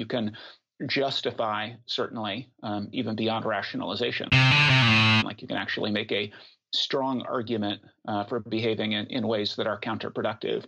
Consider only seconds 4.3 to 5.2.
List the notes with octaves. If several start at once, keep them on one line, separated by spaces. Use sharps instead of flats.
C3
D3
C3
A#2
A2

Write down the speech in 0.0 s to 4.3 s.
you can justify certainly um, even beyond rationalization.